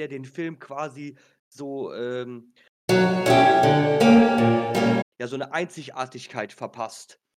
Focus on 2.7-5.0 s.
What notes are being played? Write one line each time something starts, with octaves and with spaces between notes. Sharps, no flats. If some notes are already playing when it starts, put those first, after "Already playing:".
F#3
C#4 E4 G4
D3
A#3 C#4 G4
A#2
G3 A#3 C#4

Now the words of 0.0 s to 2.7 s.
der den Film quasi so, ähm,